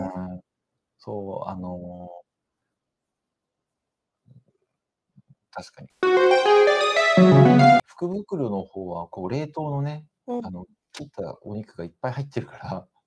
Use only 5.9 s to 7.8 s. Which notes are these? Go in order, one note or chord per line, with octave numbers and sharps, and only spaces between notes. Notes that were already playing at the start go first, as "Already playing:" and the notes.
F#4
C5
G5
G#4
D5
D#6
E5
F#3
C#3
B3
F5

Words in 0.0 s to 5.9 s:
うんそう、あのー確かに。